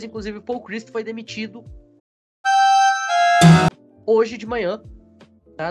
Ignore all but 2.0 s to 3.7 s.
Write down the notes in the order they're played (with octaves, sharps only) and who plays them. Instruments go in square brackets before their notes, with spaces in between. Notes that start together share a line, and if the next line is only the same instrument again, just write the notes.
[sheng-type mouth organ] G5 E6 G6
F5 G#5 E6
[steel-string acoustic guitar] E3 F#3 D#4